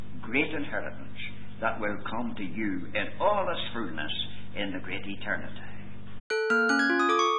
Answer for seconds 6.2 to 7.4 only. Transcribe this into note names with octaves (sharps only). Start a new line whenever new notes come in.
A4 F#6
A#3 F6
C#4 F#6
G#6
F4
D#6
A4 D6
C#6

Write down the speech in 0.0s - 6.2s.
great inheritance that will come to you in all its fullness in the great eternity.